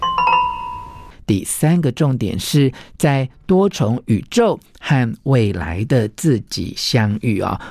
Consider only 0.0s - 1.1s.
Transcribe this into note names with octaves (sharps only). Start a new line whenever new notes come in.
C6
B5
A#5
B5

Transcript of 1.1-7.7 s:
第三个重点是在多重宇宙和未来的自己相遇啊。